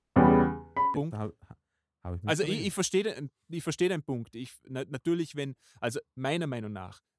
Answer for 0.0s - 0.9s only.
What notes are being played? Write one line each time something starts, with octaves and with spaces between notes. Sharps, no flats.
E2 C#3 G3 B3
B5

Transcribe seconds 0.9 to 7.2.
Punkt- da Hab, hab ich mich also ich, ich verstehe den, ich verstehe den Punkt. Ich, na, natürlich, wenn, also meiner Meinung nach,